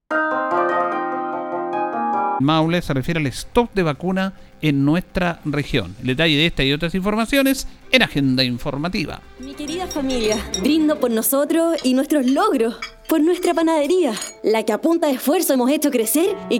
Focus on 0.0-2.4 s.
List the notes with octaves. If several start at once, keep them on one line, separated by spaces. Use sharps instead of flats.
D#4 F5
C4
F3
D5
F3 D#5
F5
D#4 G5
C4
F3
F3
D#4 G#5
A#3
G3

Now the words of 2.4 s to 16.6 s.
Maule se refiere al stop de vacuna en nuestra región. El detalle de esta y otras informaciones en Agenda Informativa. Mi querida familia, brindo por nosotros y nuestros logros, por nuestra panadería, la que a punta de esfuerzo hemos hecho crecer y